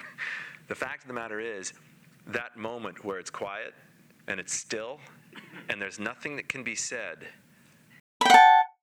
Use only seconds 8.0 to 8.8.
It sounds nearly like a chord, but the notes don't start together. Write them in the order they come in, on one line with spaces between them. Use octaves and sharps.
B5 G5 F#5 A5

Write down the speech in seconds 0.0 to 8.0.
the fact of the matter is, that moment where it's quiet and it's still, and there's nothing that can be said,